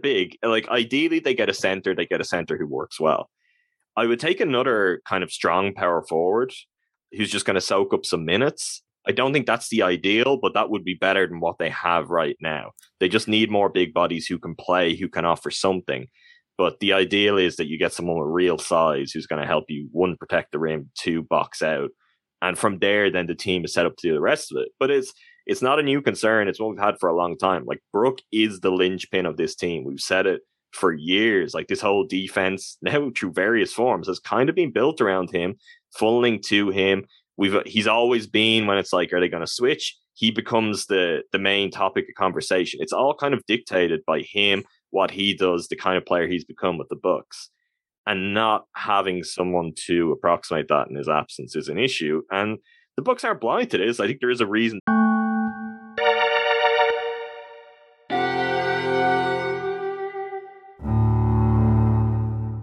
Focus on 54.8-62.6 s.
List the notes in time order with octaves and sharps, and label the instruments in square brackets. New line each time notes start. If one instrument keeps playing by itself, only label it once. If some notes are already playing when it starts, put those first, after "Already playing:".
[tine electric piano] A3 G5 G#5 C#6 F#6 G6
[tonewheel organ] A#4 D5 F#5 A#5
[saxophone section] F2 C3 F#5 [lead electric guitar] G4
[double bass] D2 A2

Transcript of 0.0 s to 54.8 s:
big like ideally they get a center, they get a center who works well. I would take another kind of strong power forward who's just going to soak up some minutes. I don't think that's the ideal, but that would be better than what they have right now. They just need more big bodies who can play, who can offer something. But the ideal is that you get someone with real size who's going to help you one protect the rim, two box out, and from there, then the team is set up to do the rest of it. But it's it's not a new concern. It's what we've had for a long time. Like Brook is the linchpin of this team. We've said it for years. Like this whole defense now through various forms has kind of been built around him, funneling to him. We've he's always been when it's like, are they going to switch? He becomes the the main topic of conversation. It's all kind of dictated by him, what he does, the kind of player he's become with the Bucks, and not having someone to approximate that in his absence is an issue. And the Bucks aren't blind to this. I think there is a reason